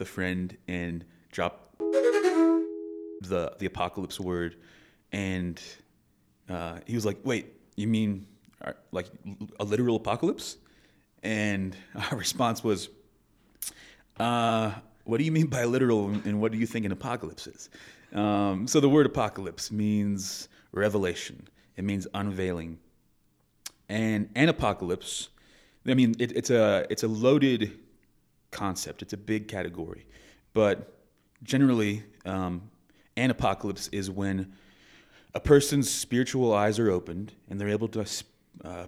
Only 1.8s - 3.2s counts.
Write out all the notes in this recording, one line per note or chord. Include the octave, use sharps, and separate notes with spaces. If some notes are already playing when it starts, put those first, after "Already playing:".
Already playing: E4 G#4
C#5
B4
G#4
F#4
E4